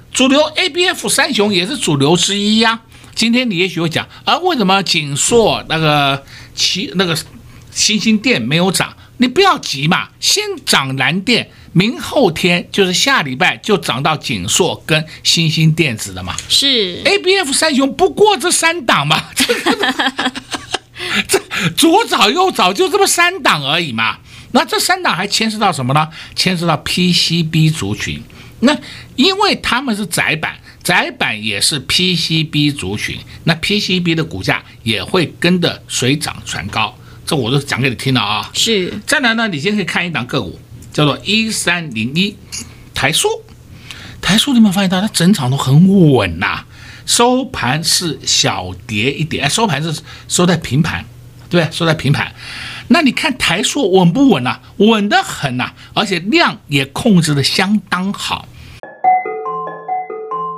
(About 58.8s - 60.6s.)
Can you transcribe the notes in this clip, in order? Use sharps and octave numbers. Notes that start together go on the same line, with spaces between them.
D#5
F#5
A4
C6
D#5
F#5
A4
C6